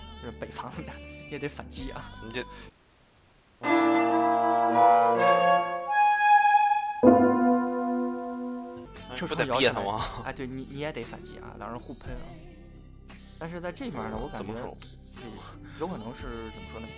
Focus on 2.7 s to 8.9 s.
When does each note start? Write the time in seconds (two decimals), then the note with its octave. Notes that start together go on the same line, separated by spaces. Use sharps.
3.63 A#2 D4 E4
4.08 E4
4.72 A#2 B4
5.17 F3 C#5
5.88 G#5
7.03 B3 F4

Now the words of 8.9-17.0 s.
车窗摇起来，哎，对你你也得反击啊，两人互喷啊。但是在这面呢，我感觉。有可能是怎么说呢？